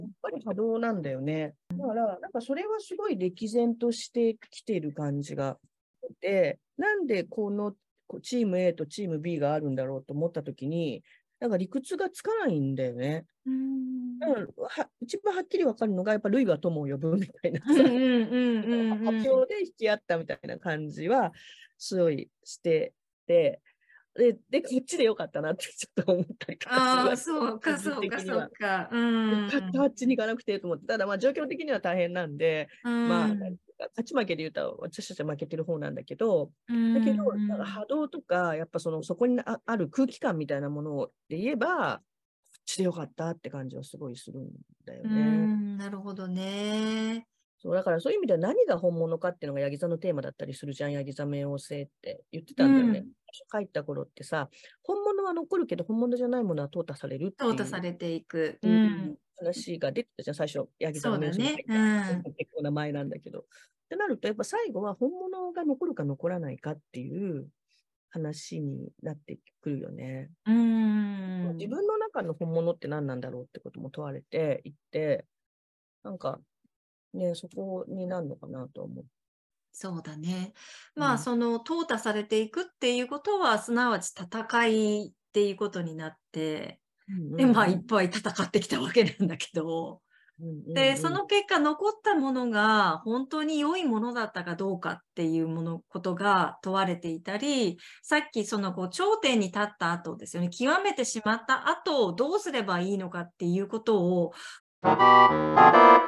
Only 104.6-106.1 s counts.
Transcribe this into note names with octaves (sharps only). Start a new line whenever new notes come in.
A2 D#3 F#3
B2 G4 B5
D#2
B2 D3 F3 C4 F4 G#4
A#3 B3 E4 F4 C5 D5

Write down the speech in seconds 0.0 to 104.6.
やっぱり波動なんだよね。だから、なんかそれはすごい歴然としてきている感じがで、なんでこの チーム A とチーム B があるんだろうと思ったときに、なんか理屈がつかないんだよね。うんうん、は一番はっきりわかるのが、やっぱ類が友を呼ぶみたいな発表で引き合ったみたいな感じは、すごいしてて、で、で、こっちでよかったなってちょっと思ったりとああ、かするわそうか、そうか、そうか。うん。かあっちに行かなくてと思って、ただまあ状況的には大変なんで、まあ、うんなんていうか勝ち負けで言うと私たちは負けてる方なんだけど、うんだけど、なんか波動とか、やっぱその、そこにあある空気感みたいなもので言えば、こっちでよかったって感じはすごいするんだようね。ん、なるほどね。そう、だからそういう意味では何が本物かっていうのがヤギ座のテーマだったりするじゃん、ヤギ座冥王星って言ってたんだよね。うん書いた頃ってさ、本物は残るけど本物じゃないものは淘汰されるっていう淘汰されていく。ううんん。話が出てたじゃん、最初、ヤギ座の冥王星ね。うん。結構名前なんだけど。ってなると、やっぱ最後は本物が残るか残らないかっていう話になってくるよね。うん。自分の中の本物って何なんだろうってことも問われていって、なんか、ね、そこになるのかなとは思う。そうだね。まあ、うんその、淘汰されていくっていうことは、すなわち戦いっていうことになって、で、まあ、いっぱい戦ってきたわけなんだけど、で、その結果残ったものが本当に良いものだったかどうかっていうもの、ことが問われていたり、さっきそのこう頂点に立った後ですよね、極めてしまった後どうすればいいのかっていうことを